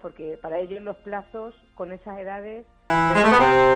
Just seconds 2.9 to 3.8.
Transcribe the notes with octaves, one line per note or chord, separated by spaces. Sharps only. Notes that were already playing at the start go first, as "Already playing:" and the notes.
Already playing: E3 E4
F3
G#3
A3
B3
C3 C4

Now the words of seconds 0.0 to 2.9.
Porque para ellos los plazos con esas edades